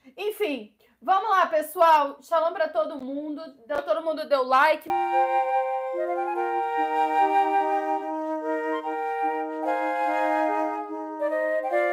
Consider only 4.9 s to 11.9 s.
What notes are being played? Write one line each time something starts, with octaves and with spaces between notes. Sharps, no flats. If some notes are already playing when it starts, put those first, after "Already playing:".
Already playing: F4 G5 A#5
C5
C5
F4 D#5
F5
G5
G#5
A#4 G5 A#5
D#4
G4
D#4
D#4
A#4
C6
A#4 G5 A#5
D#4
G5
C5 F5 G#5
D#4
G#4
D#4
D5
C5 D#5
G5
F4 D5 F5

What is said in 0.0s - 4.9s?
Enfim, vamos lá, pessoal. Shalom pra todo mundo. Deu, todo mundo deu like.